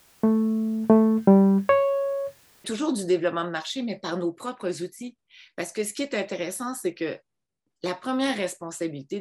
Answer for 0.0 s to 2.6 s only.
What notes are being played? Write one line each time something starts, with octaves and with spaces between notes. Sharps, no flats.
A3
A3
G3
C#5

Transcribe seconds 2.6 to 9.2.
toujours du développement de marché, mais par nos propres outils. Parce que ce qui est intéressant, c'est que la première responsabilité